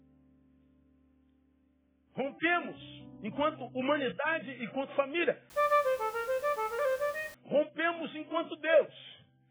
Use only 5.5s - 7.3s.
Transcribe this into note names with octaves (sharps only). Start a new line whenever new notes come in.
D5
D5
C5
A4
A#4
C5
D5
A4
A#4
D5
C5
D5
D#5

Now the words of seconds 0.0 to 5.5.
Rompemos enquanto humanidade, enquanto família.